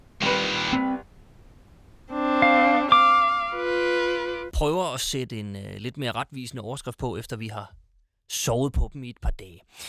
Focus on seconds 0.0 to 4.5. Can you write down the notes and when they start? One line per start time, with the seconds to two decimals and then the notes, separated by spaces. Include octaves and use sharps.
0.22 C2 A#2 D#3 B4
0.73 C4
2.13 C4 D4
2.42 F5
2.92 F5 D6
3.55 F4 B4